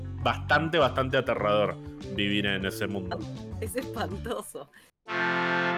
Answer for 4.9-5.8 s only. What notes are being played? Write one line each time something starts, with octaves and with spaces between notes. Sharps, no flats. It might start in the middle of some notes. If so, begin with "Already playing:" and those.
C3 F3 A3